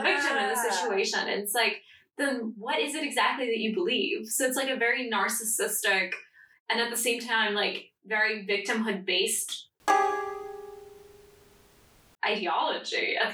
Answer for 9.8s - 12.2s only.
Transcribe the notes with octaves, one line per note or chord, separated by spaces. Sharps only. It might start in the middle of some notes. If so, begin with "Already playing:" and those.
G4 G#4